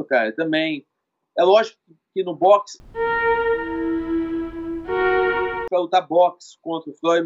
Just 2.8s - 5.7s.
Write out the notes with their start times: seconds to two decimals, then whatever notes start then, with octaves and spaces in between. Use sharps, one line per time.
2.97 A#4
3.54 E4
4.87 F#4 A#4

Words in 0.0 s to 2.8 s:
cara, também. É lógico que no boxe,